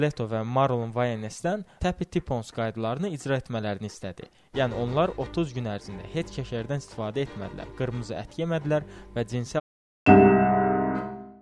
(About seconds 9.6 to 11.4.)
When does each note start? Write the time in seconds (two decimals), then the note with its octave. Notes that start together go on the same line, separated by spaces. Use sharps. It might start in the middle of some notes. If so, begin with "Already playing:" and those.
10.06 C2 G#2 C3 E7